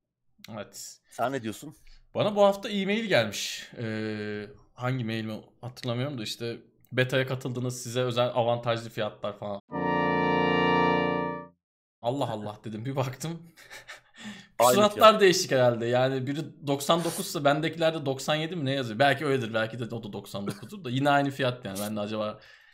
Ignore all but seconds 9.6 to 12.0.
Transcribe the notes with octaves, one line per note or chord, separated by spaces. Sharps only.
F2 D3 A#3 A#4 D5 A#5